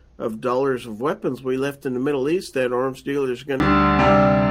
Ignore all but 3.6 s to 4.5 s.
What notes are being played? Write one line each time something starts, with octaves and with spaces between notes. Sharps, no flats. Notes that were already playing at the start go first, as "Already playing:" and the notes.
Already playing: D2 D3 G3 D4
C3 G3 D4